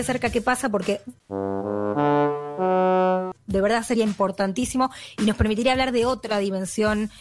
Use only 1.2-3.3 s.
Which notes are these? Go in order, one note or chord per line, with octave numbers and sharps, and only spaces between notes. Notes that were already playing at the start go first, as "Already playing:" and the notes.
G2
G#2
D3
F#3